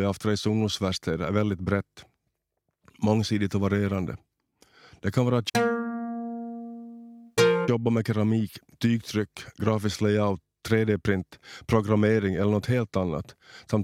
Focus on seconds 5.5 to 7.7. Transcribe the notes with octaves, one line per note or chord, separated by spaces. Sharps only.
A#3
F3 A#4